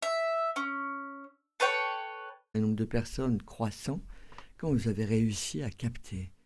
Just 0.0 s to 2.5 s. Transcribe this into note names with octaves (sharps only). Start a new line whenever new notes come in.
E5
C#4
A4 B4 C#5 G5